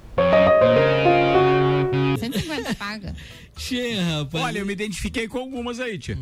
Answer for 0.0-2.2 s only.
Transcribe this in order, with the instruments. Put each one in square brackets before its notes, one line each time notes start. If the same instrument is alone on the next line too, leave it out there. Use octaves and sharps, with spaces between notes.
[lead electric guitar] F2 [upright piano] C#5
[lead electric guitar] F#2 [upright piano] D#5
[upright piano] D#5
[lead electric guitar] A#2 [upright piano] C5
[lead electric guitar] C#3 [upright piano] A#4
[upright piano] F4
F#4
[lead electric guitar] C#3